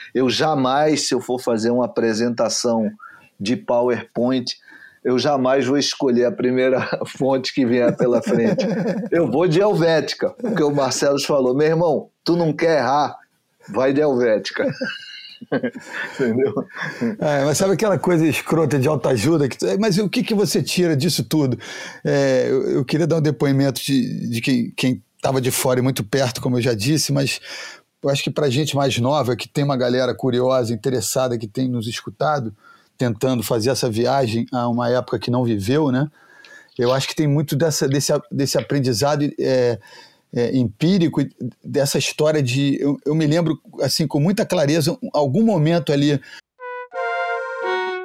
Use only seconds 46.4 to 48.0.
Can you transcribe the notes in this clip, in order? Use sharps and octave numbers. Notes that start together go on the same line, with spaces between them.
B4
A#4 C5 F5
F#4 A#5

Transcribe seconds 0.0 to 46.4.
Eu jamais, se eu for fazer uma apresentação de PowerPoint, eu jamais vou escolher a primeira fonte que vier pela frente. Eu vou de Helvética, porque o Marcelo falou: meu irmão, tu não quer errar, vai de Helvética. Entendeu? É, mas sabe aquela coisa escrota de autoajuda? Que, mas o que, que você tira disso tudo? É, eu, eu, queria dar um depoimento de, de quem estava de fora e muito perto, como eu já disse, mas eu acho que para gente mais nova, que tem uma galera curiosa, interessada, que tem nos escutado, tentando fazer essa viagem a uma época que não viveu, né? Eu acho que tem muito dessa, desse, desse aprendizado é, é, empírico dessa história de. Eu, eu, me lembro, assim, com muita clareza, algum momento ali